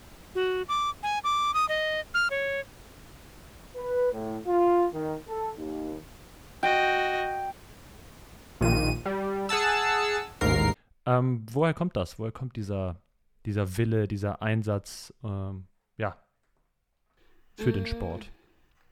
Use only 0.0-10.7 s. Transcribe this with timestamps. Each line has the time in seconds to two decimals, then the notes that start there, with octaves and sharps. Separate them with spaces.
0.35 F#4
0.69 D6
1.03 G#5
1.24 D6
1.54 D#6
1.69 D#5
2.14 F6
2.30 C#5
3.76 B4
4.13 A2
4.47 F4
4.94 D#3
5.28 A4
5.58 D#2
6.63 F#4 D#5 G5
8.61 A#1 A#2 D#3 D#7
9.06 G3
9.49 G#4 F#5 A5 E6
10.41 A1 D#2 G#2 A#4 C7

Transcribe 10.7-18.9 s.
Ähm, woher kommt das? Woher kommt dieser, dieser Wille, dieser Einsatz, ähm, ja, für den mm. Sport?